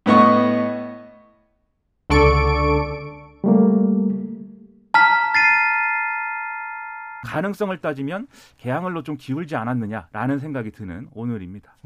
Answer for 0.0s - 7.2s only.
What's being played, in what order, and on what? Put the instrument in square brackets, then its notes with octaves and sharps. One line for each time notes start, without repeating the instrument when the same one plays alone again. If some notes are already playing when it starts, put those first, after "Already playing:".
[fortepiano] A2 B3 D#5 C#6
[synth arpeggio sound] C#2 D3 A4 D5 C#6 D7
[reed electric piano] G3 A3 A#3
[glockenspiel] A5 A#5 F6 B6
A6 C7 D#7